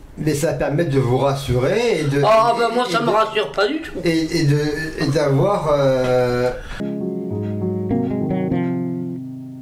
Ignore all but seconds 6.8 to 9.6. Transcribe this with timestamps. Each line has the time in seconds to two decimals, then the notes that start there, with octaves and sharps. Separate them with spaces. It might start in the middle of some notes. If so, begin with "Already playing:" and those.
Already playing: C#3 F3 G#3
7.00 F#3
7.31 G#2
7.61 F#3
7.91 C3 A#3
8.11 G#3
8.21 D#3
8.30 F#3
8.51 C3 F3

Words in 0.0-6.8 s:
Mais ça permet de vous rassurer et de. Ah ben moi ça me de- rassure pas du tout. et, et de- et d'avoir euh,